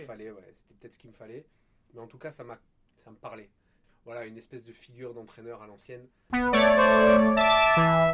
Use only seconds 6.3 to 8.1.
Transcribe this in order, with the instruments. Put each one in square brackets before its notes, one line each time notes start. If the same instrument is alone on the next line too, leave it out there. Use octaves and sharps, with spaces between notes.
[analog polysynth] B3
A3 C#5 D5
[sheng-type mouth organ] C5 C#6
[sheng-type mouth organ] E5 [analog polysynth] A5 D6
[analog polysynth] E3